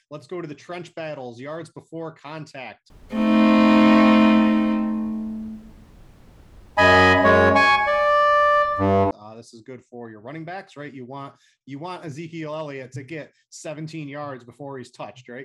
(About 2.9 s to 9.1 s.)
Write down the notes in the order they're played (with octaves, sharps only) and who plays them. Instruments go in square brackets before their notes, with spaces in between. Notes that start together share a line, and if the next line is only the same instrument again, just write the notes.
[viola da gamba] A3 C4 D#4
[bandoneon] F#2 D#5 G#5 B5
F#2 G#3 C#5
G#5 C#6
D5
G2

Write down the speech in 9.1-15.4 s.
Uh, this is good for your running backs, right? You want you want Ezekiel Elliott to get 17 yards before he's touched, right?